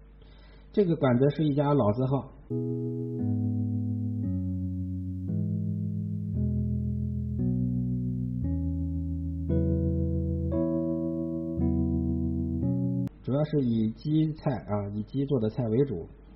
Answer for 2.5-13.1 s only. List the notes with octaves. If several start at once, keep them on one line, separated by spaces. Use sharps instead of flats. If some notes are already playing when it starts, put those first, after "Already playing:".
Already playing: B2 B3 E4 G#4
G#2 G#3 B3
F#2 F#3 C#4
G#2 E3 G#3
E2 B2 G#3
B1 B2 F#3 B3
E2 E3 C#4
E2 C#3 F#3 E4 B4
E3 B3 E4 C#5
E2 C#3 F#3 B3 E4
B2 F#3 C#4